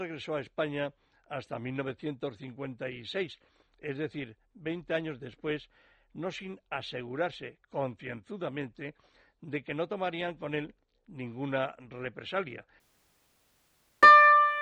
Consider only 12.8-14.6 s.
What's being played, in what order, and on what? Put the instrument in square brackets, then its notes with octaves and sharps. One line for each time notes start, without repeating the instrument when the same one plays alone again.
[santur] D5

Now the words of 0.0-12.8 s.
regresó a España hasta 1956, es decir, 20 años después, no sin asegurarse concienzudamente de que no tomarían con él ninguna represalia,